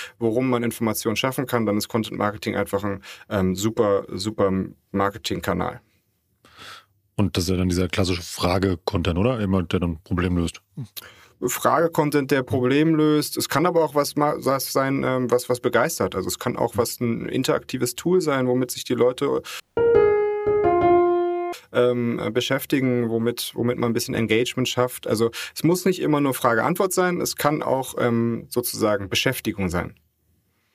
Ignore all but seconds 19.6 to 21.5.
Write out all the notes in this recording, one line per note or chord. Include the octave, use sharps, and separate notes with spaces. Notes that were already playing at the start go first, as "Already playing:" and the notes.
A#4
G#4
G#4
F4
F4